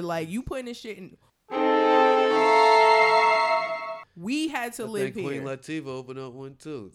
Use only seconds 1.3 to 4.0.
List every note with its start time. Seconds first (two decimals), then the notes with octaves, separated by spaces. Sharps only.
1.51 C4 D#4 G#4 A4
2.31 E5 F5 A#5 C#6 C7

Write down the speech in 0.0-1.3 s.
Like, you putting this shit in.